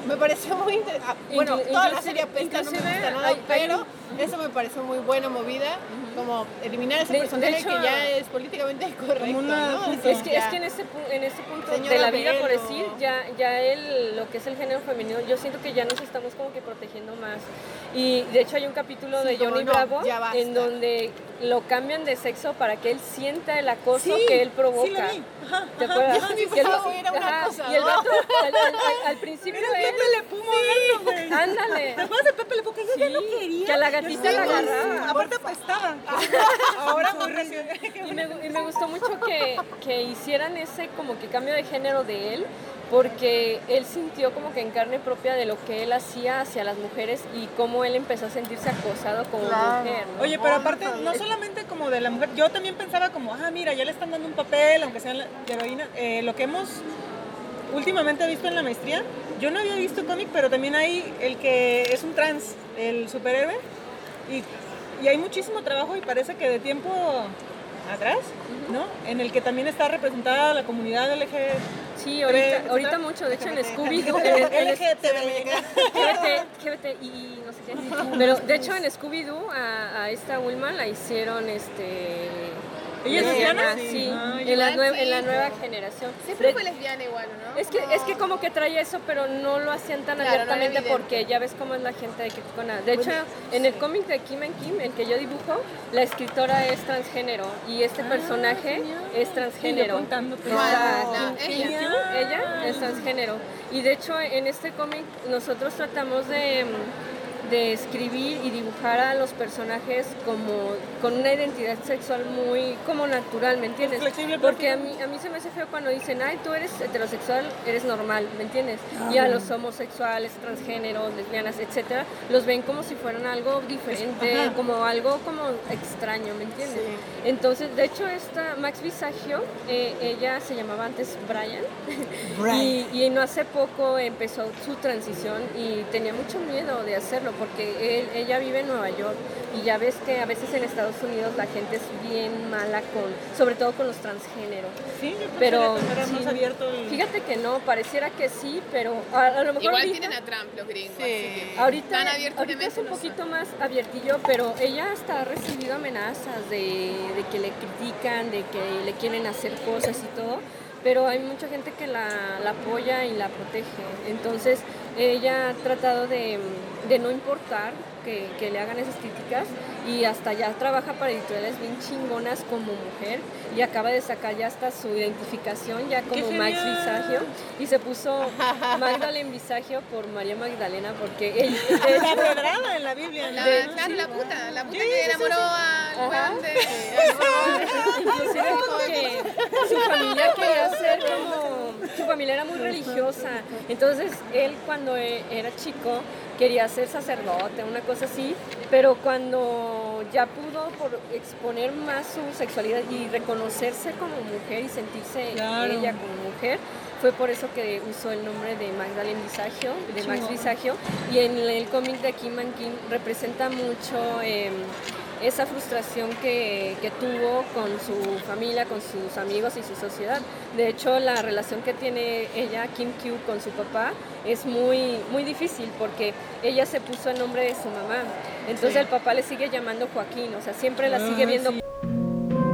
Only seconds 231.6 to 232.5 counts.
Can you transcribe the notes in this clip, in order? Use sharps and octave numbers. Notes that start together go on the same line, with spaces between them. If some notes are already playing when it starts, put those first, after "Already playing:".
Already playing: C#5
C3 F3 A#3
D#3 F#3 B3 C5